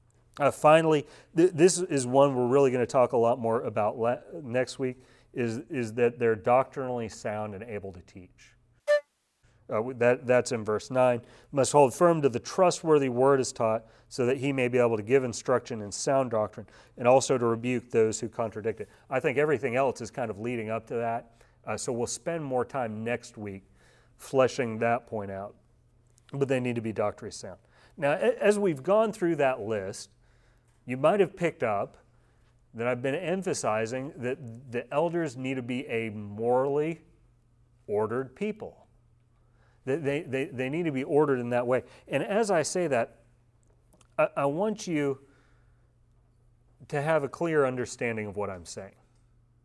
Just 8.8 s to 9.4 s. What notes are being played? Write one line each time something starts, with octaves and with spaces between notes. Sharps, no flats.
D5